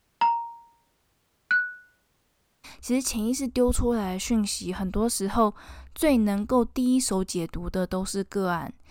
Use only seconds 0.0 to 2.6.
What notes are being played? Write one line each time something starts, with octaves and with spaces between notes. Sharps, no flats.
A#5
F#6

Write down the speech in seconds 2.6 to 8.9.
其实潜意识丢出来的讯息，很多时候最能够第一手解读的都是个案。